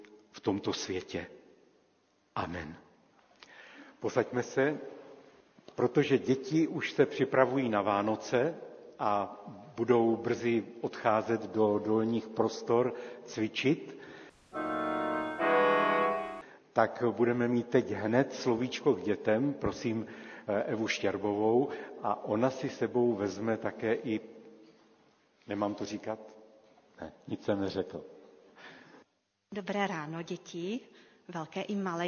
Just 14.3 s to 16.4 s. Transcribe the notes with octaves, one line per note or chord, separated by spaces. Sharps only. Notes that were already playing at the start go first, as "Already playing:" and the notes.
A#2 F#3 A3 D#4 F4
G2 E3 G#3 E4 F#4